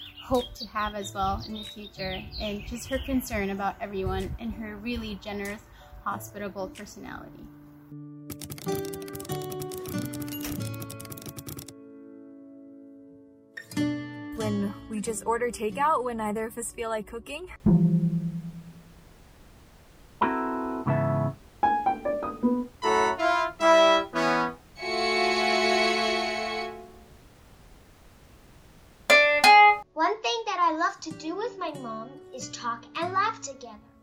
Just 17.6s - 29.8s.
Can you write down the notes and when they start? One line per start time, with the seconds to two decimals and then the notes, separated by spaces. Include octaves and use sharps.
17.66 E3 F3 G3
20.21 C4 E4 F#4 A4 B4 A#5
20.86 G#2 C#3 E3 B3 E5 A5
21.63 G#5
21.86 G5
22.05 D5
22.23 D#6
22.43 B3
22.83 F#2 A2 F#4 A4 A#5 B5
23.18 E4 F4
23.61 G3 E4 E5
24.14 E3 B3 C#4
24.80 A3 F4 F#4 E5 G#5 C#7
29.10 D4
29.44 G#4